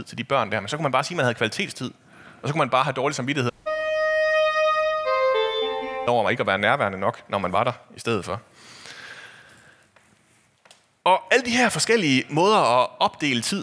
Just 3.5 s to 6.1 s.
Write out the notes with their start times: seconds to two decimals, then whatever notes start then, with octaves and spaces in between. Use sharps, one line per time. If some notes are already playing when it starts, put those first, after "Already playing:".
3.67 D#5
5.06 C5
5.34 A4
5.62 C4
5.81 C4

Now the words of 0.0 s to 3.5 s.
til de børn der. Men så kunne man bare sige, at man havde kvalitetstid, og så kunne man bare have dårlig samvittighed